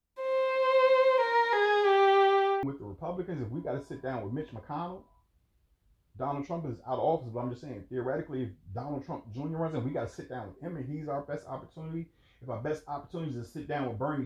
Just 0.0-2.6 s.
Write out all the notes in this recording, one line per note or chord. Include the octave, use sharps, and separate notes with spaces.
C5
A#4
G#4
G4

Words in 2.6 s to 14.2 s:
with the Republicans, if we got to sit down with Mitch McConnell, Donald Trump is out of office, but I'm just saying, theoretically, if Donald Trump Jr. runs in, we got to sit down with him and he's our best opportunity. If our best opportunity is to sit down with Bernie